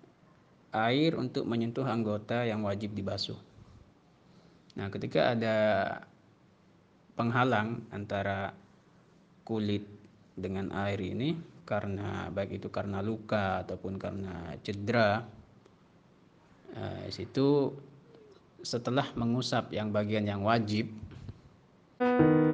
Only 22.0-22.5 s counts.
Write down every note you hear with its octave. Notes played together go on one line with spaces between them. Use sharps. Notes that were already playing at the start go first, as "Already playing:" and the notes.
Already playing: B3
D#3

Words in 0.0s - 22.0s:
air untuk menyentuh anggota yang wajib dibasuh. Nah ketika ada penghalang antara kulit dengan air ini karena baik itu karena luka ataupun karena cedera eh, situ setelah mengusap yang bagian yang wajib